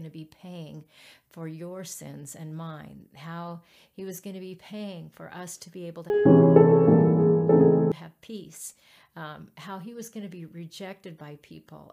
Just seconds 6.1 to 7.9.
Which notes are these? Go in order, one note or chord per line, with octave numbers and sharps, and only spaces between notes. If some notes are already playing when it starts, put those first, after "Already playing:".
Already playing: G#4
C3 E3 G#3 C#4
A4
G#2 E3 G3 A#3
G#4
C#3 E3 A3 C4 D#4 A4
G#4